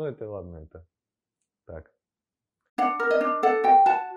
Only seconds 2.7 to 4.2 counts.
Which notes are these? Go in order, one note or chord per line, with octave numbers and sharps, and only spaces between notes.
D4 F#5
A#4
D#5
D4
A4 F#5
F#4 G5
F#4 A5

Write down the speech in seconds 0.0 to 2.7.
это ладно, это так.